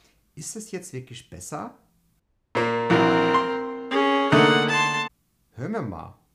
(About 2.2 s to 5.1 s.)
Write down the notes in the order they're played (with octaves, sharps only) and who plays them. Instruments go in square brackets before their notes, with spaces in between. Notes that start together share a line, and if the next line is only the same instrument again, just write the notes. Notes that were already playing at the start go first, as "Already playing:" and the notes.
[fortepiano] A#2 A#3
[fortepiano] A#1 E3 F#3 [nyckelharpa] C4 A#4
[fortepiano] C6
[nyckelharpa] C#4 G#4
[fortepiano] D3 A3 D#4 [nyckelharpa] A#3 F#5
[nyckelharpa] A5 C6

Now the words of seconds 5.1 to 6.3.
Hören wir mal.